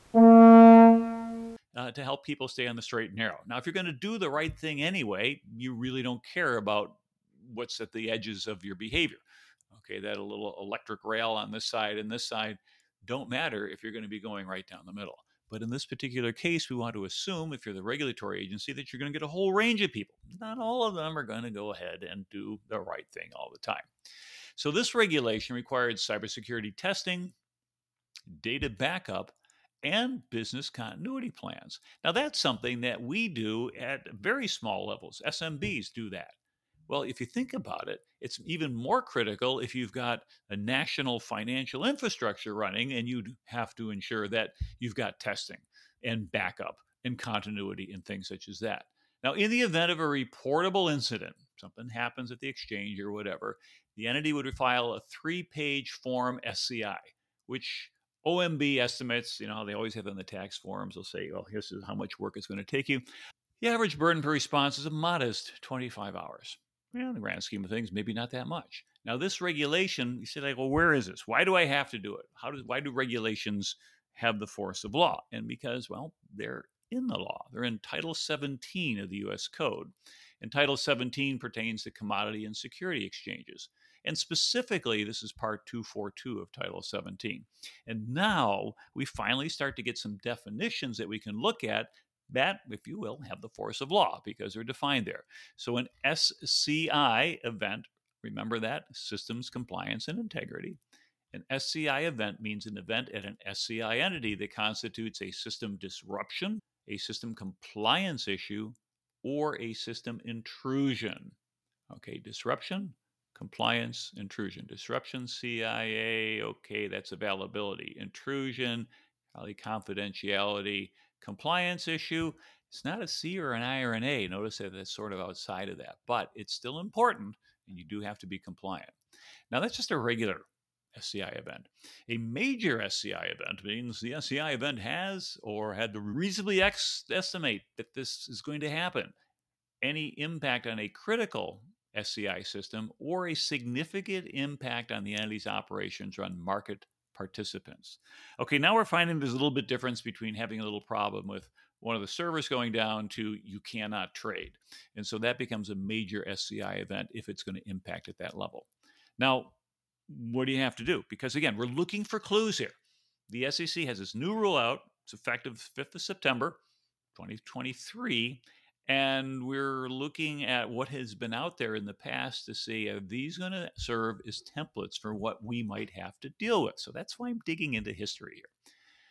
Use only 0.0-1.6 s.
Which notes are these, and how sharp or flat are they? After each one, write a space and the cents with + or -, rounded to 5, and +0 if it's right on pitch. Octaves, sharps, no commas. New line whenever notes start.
A#3 -35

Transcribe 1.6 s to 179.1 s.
uh, to help people stay on the straight and narrow. Now, if you're going to do the right thing anyway, you really don't care about what's at the edges of your behavior. Okay, that a little electric rail on this side and this side don't matter if you're going to be going right down the middle. But in this particular case, we want to assume, if you're the regulatory agency, that you're going to get a whole range of people. Not all of them are going to go ahead and do the right thing all the time. So, this regulation required cybersecurity testing, data backup, and business continuity plans. Now, that's something that we do at very small levels. SMBs do that. Well, if you think about it, it's even more critical if you've got a national financial infrastructure running and you have to ensure that you've got testing and backup and continuity and things such as that. Now, in the event of a reportable incident, something happens at the exchange or whatever, the entity would file a three page form SCI, which OMB estimates, you know, they always have in the tax forms, they'll say, well, this is how much work it's going to take you. The average burden per response is a modest 25 hours well, in the grand scheme of things, maybe not that much. Now, this regulation, you say, like, well, where is this? Why do I have to do it? How does why do regulations have the force of law? And because, well, they're in the law. They're in Title 17 of the U.S. Code. And Title 17 pertains to commodity and security exchanges. And specifically, this is Part 242 of Title 17. And now we finally start to get some definitions that we can look at that, if you will, have the force of law because they're defined there. So an SCI event, remember that systems compliance and integrity. An SCI event means an event at an SCI entity that constitutes a system disruption, a system compliance issue, or a system intrusion. Okay, disruption, compliance, intrusion. Disruption, CIA, okay, that's availability. Intrusion, probably confidentiality, compliance issue. It's not a C or an I or an A. Notice that it's sort of outside of that, but it's still important and you do have to be compliant. Now, that's just a regular SCI event. A major SCI event means the SCI event has or had to reasonably ex- estimate that this is going to happen. Any impact on a critical SCI system or a significant impact on the entity's operations or on market participants. Okay, now we're finding there's a little bit difference between having a little problem with one of the servers going down to you cannot trade. And so that becomes a major SCI event if it's going to impact at that level. Now, what do you have to do? Because again, we're looking for clues here. The SEC has this new rule out. It's effective 5th of September, 2023. And we're looking at what has been out there in the past to see are these going to serve as templates for what we might have to deal with. So that's why I'm digging into history here.